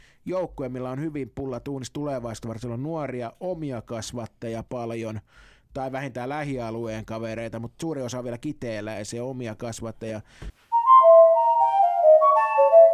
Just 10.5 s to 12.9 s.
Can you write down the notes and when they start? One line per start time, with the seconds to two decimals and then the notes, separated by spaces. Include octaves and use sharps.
10.72 A#5
10.85 C6
11.02 E5
11.35 A#5
11.60 G5
11.82 F5
12.02 D#5
12.21 C#6
12.35 A5
12.57 C#5
12.71 E5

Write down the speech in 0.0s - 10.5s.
joukkue, millä on hyvin pulla tuunissa tulevaisuutta, varsinkin on nuoria omia kasvattajia paljon, tai vähintään lähialueen kavereita, mutta suuri osa on vielä se omia kasvattajia.